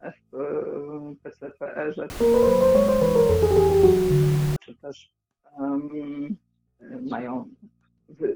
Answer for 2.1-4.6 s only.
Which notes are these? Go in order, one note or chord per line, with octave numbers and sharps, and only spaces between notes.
A#3 A#4
B4
C5
F#3 B4
C5
G#3 C#5
C5
E3 B4
A#4
F2 A4
G#4
G4
E3 G#4
G4
F#3 F#4
D3